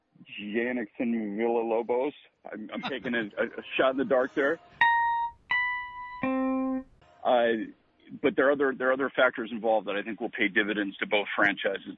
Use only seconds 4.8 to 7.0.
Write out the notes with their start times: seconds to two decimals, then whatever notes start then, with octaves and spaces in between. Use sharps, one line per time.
4.81 A#5
5.51 B5
6.23 C4